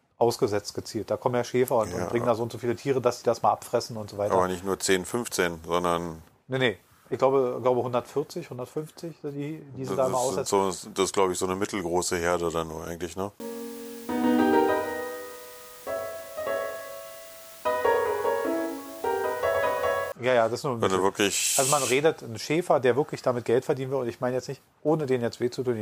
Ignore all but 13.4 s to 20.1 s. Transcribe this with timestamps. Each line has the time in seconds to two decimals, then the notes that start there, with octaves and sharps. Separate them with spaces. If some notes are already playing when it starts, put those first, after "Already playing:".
Already playing: A#3 C#4
14.09 B3 D#4
14.23 B3 D#4
14.38 D#4 G4
14.53 G4 A#4
14.68 B4 D#5
15.87 C#5 E5
16.37 D#5
16.46 C#5 E5
17.65 B4 D#5
17.85 A#4 C#5
18.05 G#4 B4
18.24 A#4 C#5
18.44 C#4 E4
19.04 G4 A#4
19.24 B4 D#5
19.43 C#5 E5
19.54 C#5
19.63 B4 D#5
19.83 C#5 E5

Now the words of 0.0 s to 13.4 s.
ausgesetzt gezielt. Da kommen ja Schäfer und, ja. und bringen da so und so viele Tiere, dass sie das mal abfressen und so weiter. Aber nicht nur 10, 15, sondern. Nee, nee. Ich glaube, glaube 140, 150, die, die sie da mal aussetzen. So, das ist, glaube ich, so eine mittelgroße Herde dann nur eigentlich, ne?